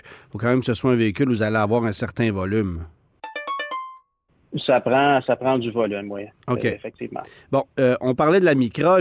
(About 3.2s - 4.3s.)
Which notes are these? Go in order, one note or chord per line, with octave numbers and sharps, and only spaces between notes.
A5
D5
C#6
D5
C6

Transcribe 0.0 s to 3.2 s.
Il faut quand même que ce soit un véhicule où vous allez avoir un certain volume.